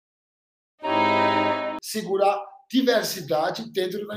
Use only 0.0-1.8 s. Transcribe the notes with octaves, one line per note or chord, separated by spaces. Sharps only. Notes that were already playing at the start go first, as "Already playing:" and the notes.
G#2 C4 D#4 E4 G4 C#5 A#5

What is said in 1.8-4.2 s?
segurar diversidade dentro da